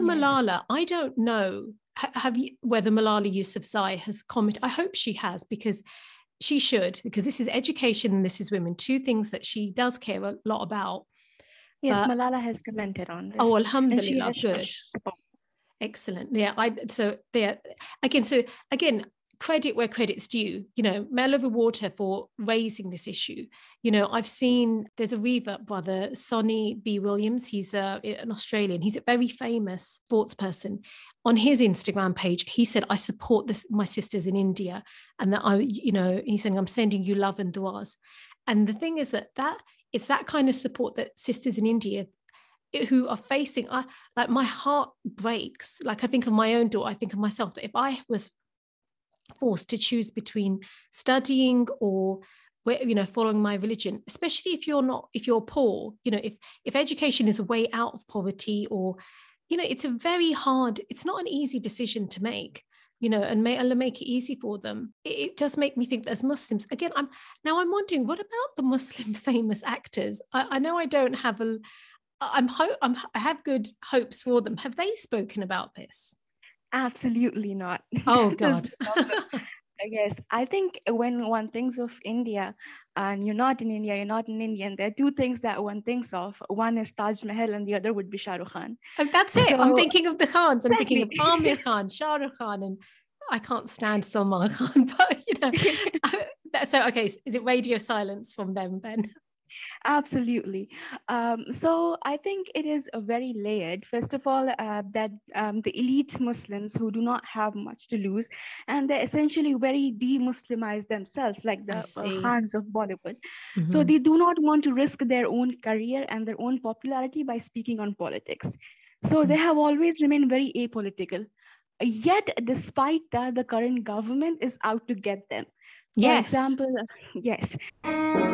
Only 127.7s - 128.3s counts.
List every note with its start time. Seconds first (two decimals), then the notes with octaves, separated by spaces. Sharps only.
127.84 D#4
128.14 F#3 A#3 E4